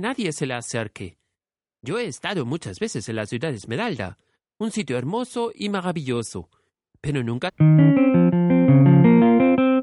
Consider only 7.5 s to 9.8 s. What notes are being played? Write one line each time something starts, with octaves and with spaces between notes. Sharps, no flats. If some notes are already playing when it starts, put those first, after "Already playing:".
D#3
C#4
C4
F3
F3
C4
C#3
F3
A#3
F4
C4
C4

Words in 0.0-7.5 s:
nadie se le acerque. Yo he estado muchas veces en la ciudad de Esmeralda, un sitio hermoso y maravilloso, pero nunca